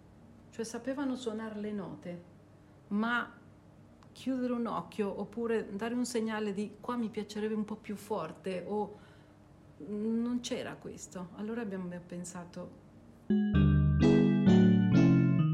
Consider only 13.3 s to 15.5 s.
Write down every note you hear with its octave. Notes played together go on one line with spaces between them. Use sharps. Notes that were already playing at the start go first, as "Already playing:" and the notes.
Already playing: G#3 F#4
D#2 D3 G3
D3 G3 B3 E4 G#4
A2 F#3 A3 D4 F#4
C3 F3 A3 C#4 E4
D#3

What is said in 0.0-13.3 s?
Cioè sapevano suonare le note, ma chiudere un occhio oppure dare un segnale di qua mi piacerebbe un po' più forte o non c'era questo. Allora abbiamo pensato